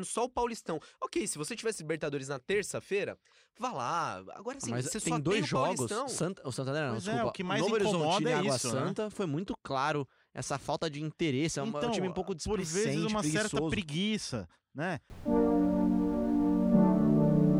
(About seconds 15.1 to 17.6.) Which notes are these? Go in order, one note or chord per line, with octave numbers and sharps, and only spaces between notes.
F#3 A#3 D4
D#3 F#3 A3 D4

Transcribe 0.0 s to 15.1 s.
só o Paulistão. Ok, se você tivesse Libertadores na terça-feira, vá lá. Agora sim, Mas você tem só dois tem o jogos. Paulistão. Santa, o Santander não, Pois é, desculpa. o que mais Novo incomoda Horizontino e é Água isso, né? Santa foi muito claro essa falta de interesse. É um, é um Então, time um pouco por displicente, vezes uma certa preguiçoso. preguiça, né?